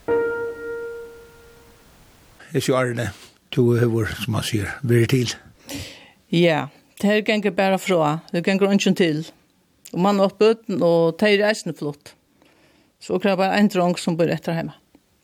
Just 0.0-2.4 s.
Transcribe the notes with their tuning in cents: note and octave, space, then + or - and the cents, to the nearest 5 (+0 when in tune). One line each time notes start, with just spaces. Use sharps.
A#4 +0